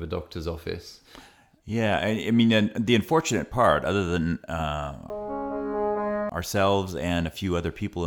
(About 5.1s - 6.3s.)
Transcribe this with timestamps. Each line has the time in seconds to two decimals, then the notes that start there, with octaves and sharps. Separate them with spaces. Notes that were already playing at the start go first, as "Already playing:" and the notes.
Already playing: G#3
5.27 C#4
5.50 G#3
5.73 G#4
5.95 G#3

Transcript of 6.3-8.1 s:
ourselves and a few other people